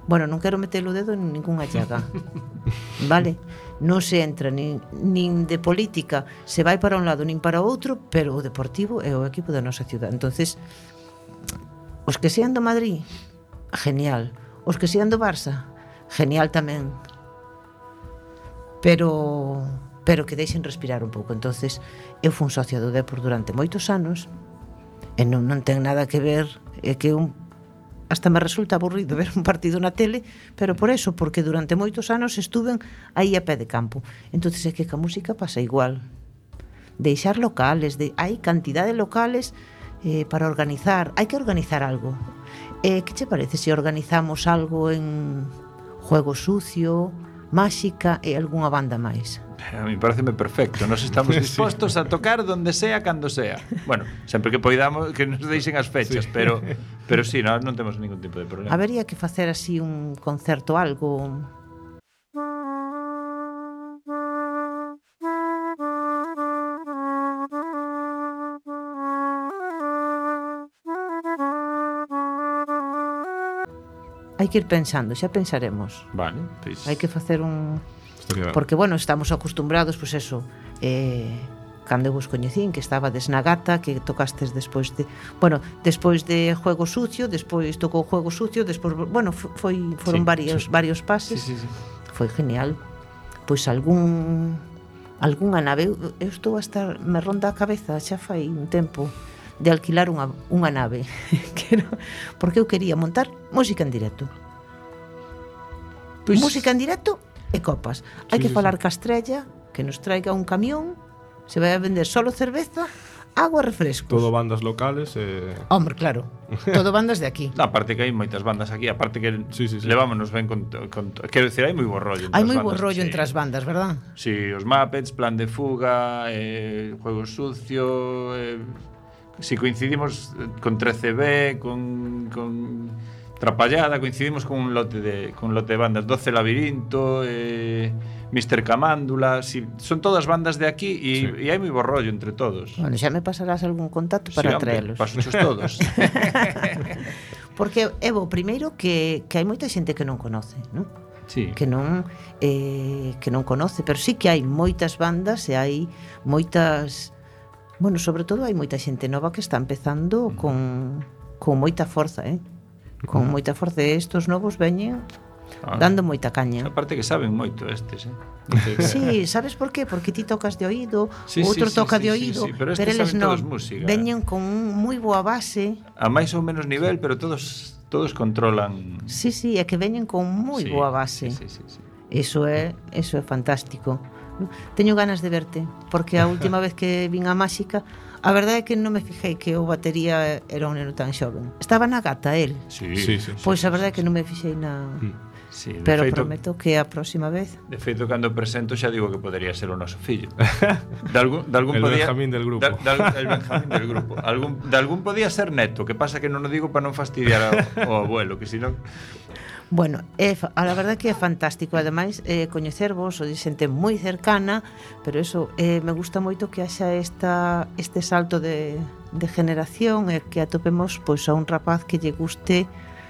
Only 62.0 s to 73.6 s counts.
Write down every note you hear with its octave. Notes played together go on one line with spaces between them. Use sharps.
D4
C#4
D4
D4
E4
D4
E4
D4
E4
D4
C#4
D4
E4
D4
D4
C#4
G4
F#4
E4
D4
E4
F#4
E4
E4
C#4
D4
C#4
D4
D4
C#4
D4
F#4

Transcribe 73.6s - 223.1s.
Hai que ir pensando, xa pensaremos. Vale, pois. Pues... Hai que facer un Porque bueno, estamos acostumbrados, pois pues eso, eh cando vos coñecín, que estaba desnagata, que tocastes despois de, bueno, despois de Juego Sucio, despois tocou Juego Sucio, despois, bueno, foi foron sí, varios sí. varios pases. Sí, sí, sí. Foi genial. Pois algún algunha nave, eu, eu estou a estar me ronda a cabeza, xa fai un tempo de alquilar unha, unha nave Quero, porque eu quería montar música en directo pois... música en directo e copas hai sí, que falar sí. castrella que nos traiga un camión Se vai a vender solo cerveza agua refrescos. Todo bandas locales e... Eh... Hombre, claro. Todo bandas de aquí. Na parte que hai moitas bandas aquí, aparte que sí, sí, sí. levámonos ben con, con quero decir, hai moi bo rollo. Hai moi bo rollo sí. entre as bandas, verdad? Si, sí, os Muppets, Plan de Fuga, eh, Juego Sucio, eh, si coincidimos eh, con 13B, con, con trapallada, coincidimos con un lote de, con un lote de bandas, 12 Labirinto, eh, Mr. Camándula, si, son todas bandas de aquí y, sí. y hai moi borrollo entre todos. Bueno, xa me pasarás algún contacto para sí, traelos. Paso todos. Porque, Evo, primeiro que, que hai moita xente que non conoce, non? Sí. que non eh, que non conoce, pero sí que hai moitas bandas e hai moitas bueno, sobre todo hai moita xente nova que está empezando mm. con, con moita forza, eh? con ah. moita forza e estos novos veñen Ah, dando moita caña. Aparte que saben moito estes, eh. sí, sabes por qué? Porque ti tocas de oído, sí, outro sí, toca sí, de oído, sí, sí, pero, pero eles non. Veñen con un moi boa base. A máis ou menos nivel, pero todos todos controlan. Sí, sí, é que veñen con moi sí, boa base. Sí, sí, sí, sí. Eso é, eso é fantástico. No? Teño ganas de verte, porque a última vez que vin a Máxica, a verdade é que non me fixei que o batería era un neno tan xoven. Estaba na gata el. Sí, sí, sí, pois a verdade é que non me fixei na... Mm. Sí, Pero feito, prometo que a próxima vez De feito, cando presento xa digo que podería ser o noso fillo de algún, de algún El podía, Benjamín del grupo de, de, El Benjamín del grupo algún, De algún podía ser neto Que pasa que non o digo para non fastidiar ao, ao abuelo Que senón Bueno, é, a la verdad que é fantástico Ademais, eh, coñecervos, o xente moi cercana Pero eso, eh, me gusta moito que haxa esta, este salto de, de generación E eh, que atopemos pois, a un rapaz que lle guste